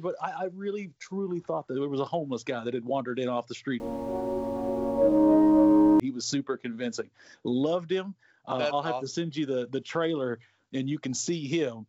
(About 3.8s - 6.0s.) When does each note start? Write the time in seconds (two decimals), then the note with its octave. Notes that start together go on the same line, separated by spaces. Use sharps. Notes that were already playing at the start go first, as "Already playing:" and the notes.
Already playing: A#2 A#3 C#4
4.08 F#4
4.53 F#4
4.97 C#3 G#3 D#4 C#5
5.26 D#5
5.54 C#5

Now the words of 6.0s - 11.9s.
He was super convincing. Loved him. Uh, I'll have to send you the the trailer and you can see him.